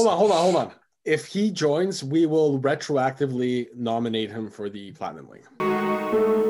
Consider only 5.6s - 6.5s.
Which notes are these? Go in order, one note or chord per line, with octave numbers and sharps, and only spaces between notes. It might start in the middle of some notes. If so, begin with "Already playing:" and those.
Already playing: D#3 G#3 A3 D#4 F#4
A3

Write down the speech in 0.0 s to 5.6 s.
Hold on, hold on, hold on. If he joins, we will retroactively nominate him for the Platinum League.